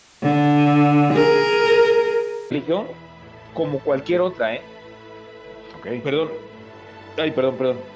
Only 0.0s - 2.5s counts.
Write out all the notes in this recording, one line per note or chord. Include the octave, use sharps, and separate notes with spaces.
D3
G#4 A#4